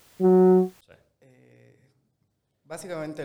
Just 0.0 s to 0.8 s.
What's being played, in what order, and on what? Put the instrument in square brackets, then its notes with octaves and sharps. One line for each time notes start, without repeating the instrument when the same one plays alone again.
[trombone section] F#3 F#4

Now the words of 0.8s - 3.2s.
sé? Eh, básicamente